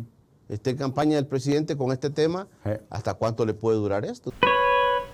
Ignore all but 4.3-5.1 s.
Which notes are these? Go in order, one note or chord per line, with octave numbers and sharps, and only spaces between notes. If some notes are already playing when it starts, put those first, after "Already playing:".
B4 C#5